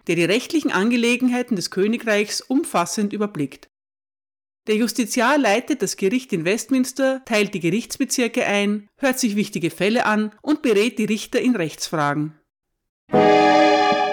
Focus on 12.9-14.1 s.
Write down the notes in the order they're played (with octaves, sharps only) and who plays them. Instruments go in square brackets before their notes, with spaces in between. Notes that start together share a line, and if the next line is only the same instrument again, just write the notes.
[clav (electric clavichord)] E3 G#3 B3 [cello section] D#4 G#4 [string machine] D5 G#5 [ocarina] F#5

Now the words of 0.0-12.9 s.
der die rechtlichen Angelegenheiten des Königreichs umfassend überblickt. Der Justiziar leitet das Gericht in Westminster, teilt die Gerichtsbezirke ein, hört sich wichtige Fälle an und berät die Richter in Rechtsfragen.